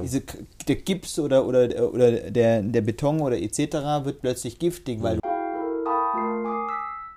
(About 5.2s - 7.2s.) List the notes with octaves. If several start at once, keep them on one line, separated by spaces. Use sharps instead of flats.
E4 F#4 G#4 F5 G5
E4 A4 A#4
F5 G5 A5 B5 C#6 D#6
A3 F4 A#4 C7
G#5 D6 D#6 C7
E6 B6